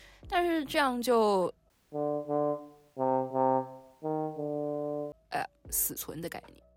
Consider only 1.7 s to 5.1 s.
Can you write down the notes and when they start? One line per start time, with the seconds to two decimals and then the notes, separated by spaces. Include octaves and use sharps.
1.94 D3
2.28 D3
2.98 C3
3.33 C3
4.03 D#3
4.38 D3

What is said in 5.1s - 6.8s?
呃，死存的概念。